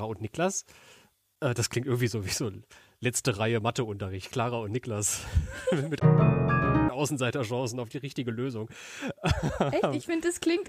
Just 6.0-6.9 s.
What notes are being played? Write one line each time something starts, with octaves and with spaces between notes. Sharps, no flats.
B2 D#3 F#3
F1 A3 A4 D#7
D6 F6 G#6 D#7 E7
C#2 B2 G#3
D#4